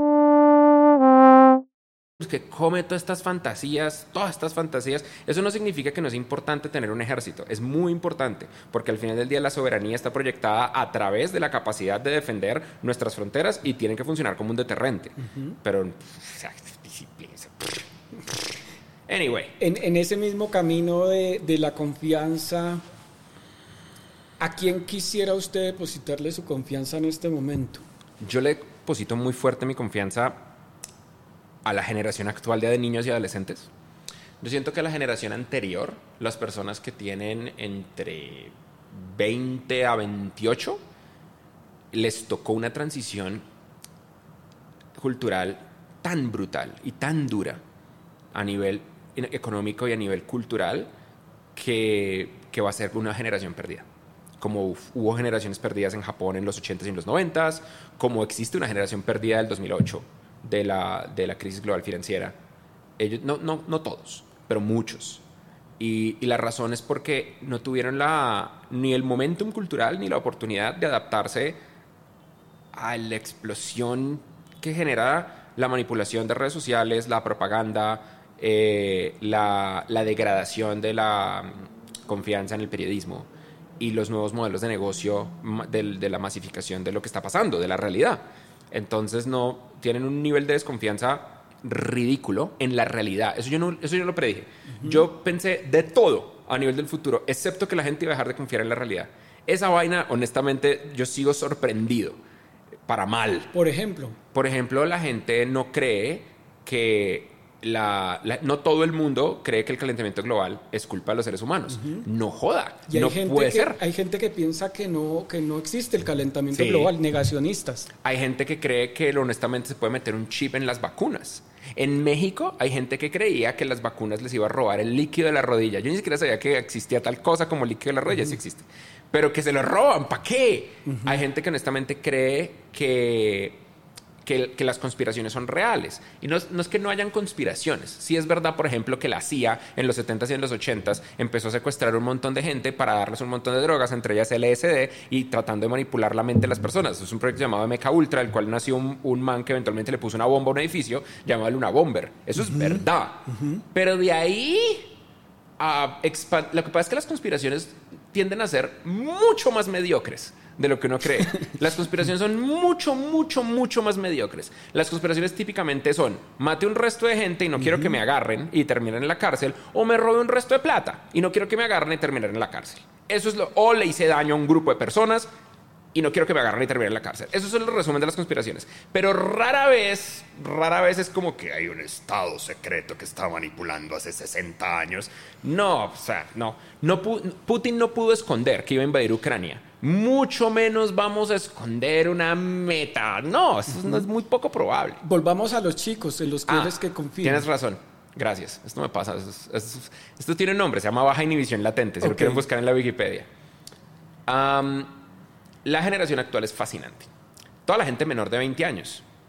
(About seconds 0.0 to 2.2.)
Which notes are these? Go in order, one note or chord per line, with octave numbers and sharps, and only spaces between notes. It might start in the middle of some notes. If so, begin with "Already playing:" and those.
Already playing: D4
C4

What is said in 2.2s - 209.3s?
que come todas estas fantasías, todas estas fantasías. Eso no significa que no es importante tener un ejército. Es muy importante, porque al final del día la soberanía está proyectada a través de la capacidad de defender nuestras fronteras y tienen que funcionar como un deterrente. Pero, o sea, disciplina. Anyway. En, ese mismo camino de, de la confianza, ¿a quién quisiera usted depositarle su confianza en este momento? Yo le deposito muy fuerte mi confianza a la generación actual de niños y adolescentes. Yo siento que la generación anterior, las personas que tienen entre 20 a 28, les tocó una transición cultural tan brutal y tan dura a nivel económico y a nivel cultural que, va a ser una generación perdida como hubo generaciones perdidas en Japón en los 80s y en los 90s, como existe una generación perdida del 2008 de la, de la crisis global financiera. Ellos, no, no, no todos, pero muchos. Y, y, la razón es porque no tuvieron la, ni el momentum cultural ni la oportunidad de adaptarse a la explosión que genera la manipulación de redes sociales, la propaganda, eh, la, la, degradación de la mm, confianza en el periodismo y los nuevos modelos de negocio de, de, la masificación de lo que está pasando, de la realidad. Entonces no tienen un nivel de desconfianza ridículo en la realidad. Eso yo no, eso yo lo predije. Yo pensé de todo a nivel del futuro, excepto que la gente iba a dejar de confiar en la realidad. Esa vaina, honestamente, yo sigo sorprendido para mal. Por ejemplo. Por ejemplo, la gente no cree que la, no todo el mundo cree que el calentamiento global es culpa de los seres humanos. No joda. Y hay no gente puede que, ser. Hay gente que piensa que no, que no existe el calentamiento sí. global, negacionistas. Hay gente que cree que honestamente se puede meter un chip en las vacunas. En México hay gente que creía que las vacunas les iba a robar el líquido de la rodilla. Yo ni siquiera sabía que existía tal cosa como líquido de la rodilla, uh -huh. sí existe. Pero que se lo roban, ¿para qué? Uh -huh. Hay gente que honestamente cree que que, que, las conspiraciones son reales. Y no, no, es que no hayan conspiraciones. Sí es verdad, por ejemplo, que la CIA en los 70s y en los 80s empezó a secuestrar un montón de gente para darles un montón de drogas, entre ellas LSD, y tratando de manipular la mente de las personas. Es un proyecto llamado Mecha Ultra, el cual nació un, un, man que eventualmente le puso una bomba a un edificio llamado Luna Bomber. Eso uh -huh. es verdad. Uh -huh. Pero de ahí a lo que pasa es que las conspiraciones tienden a ser mucho más mediocres de lo que uno cree. Las conspiraciones son mucho, mucho, mucho más mediocres. Las conspiraciones típicamente son mate un resto de gente y no uh -huh. quiero que me agarren y terminen en la cárcel, o me robe un resto de plata y no quiero que me agarren y terminen en la cárcel. Eso es lo, o le hice daño a un grupo de personas y no quiero que me agarren y terminen en la cárcel. Eso es el resumen de las conspiraciones. Pero rara vez, rara vez es como que hay un estado secreto que está manipulando hace 60 años. No, o sea, no. no Putin no pudo esconder que iba a invadir Ucrania. Mucho menos vamos a esconder una meta. No, eso uh -huh. no es muy poco probable. Volvamos a los chicos, en los que ah, que confían. Tienes razón. Gracias. Esto me pasa. Esto, esto, esto, tiene un nombre. Se llama baja inhibición latente. Si okay. lo quieren buscar en la Wikipedia. Um, la generación actual es fascinante. Toda la gente menor de 20 años